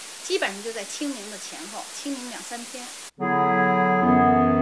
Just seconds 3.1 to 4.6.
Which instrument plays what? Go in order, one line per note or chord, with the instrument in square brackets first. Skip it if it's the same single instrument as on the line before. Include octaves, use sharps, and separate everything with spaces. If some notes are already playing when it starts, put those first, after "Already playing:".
[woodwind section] D3 F#3 B3 E4 G#4
F#2 E3 B3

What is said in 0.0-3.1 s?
基本上就在清明的前后，清明两三天